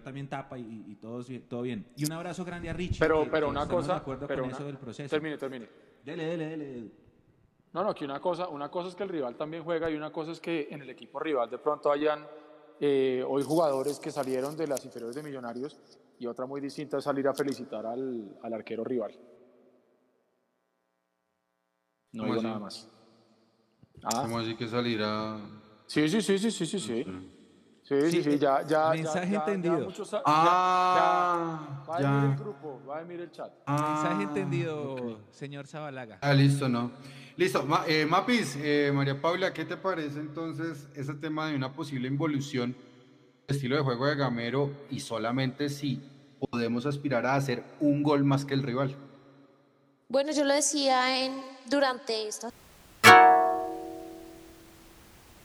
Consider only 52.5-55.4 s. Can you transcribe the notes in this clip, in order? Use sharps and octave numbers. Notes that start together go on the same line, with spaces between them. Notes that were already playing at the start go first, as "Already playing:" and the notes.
E4 F#4 A#4 C#5 D5 E5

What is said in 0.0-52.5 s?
también tapa y, todo, todo bien. Y un abrazo grande a Richie. Pero, pero una cosa, de pero eso del proceso. Termine, termine. Dele, dele, dele. No, no, aquí una cosa, una cosa es que el rival también juega y una cosa es que en el equipo rival de pronto hayan eh, hoy jugadores que salieron de las inferiores de Millonarios y otra muy distinta es salir a felicitar al, al arquero rival. No digo nada más. Ah. ¿Cómo así que salir a...? Sí, sí, sí, sí, sí, sí, sí. Sí, sí, sí, ya, ya. Mensaje entendido. ah, ya, va a el grupo, va a el chat. mensaje entendido, señor Zabalaga. Ah, listo, no. Listo, eh, Mapis, eh, María Paula, ¿qué te parece entonces ese tema de una posible involución estilo de juego de Gamero y solamente si podemos aspirar a hacer un gol más que el rival? Bueno, yo lo decía en, durante esta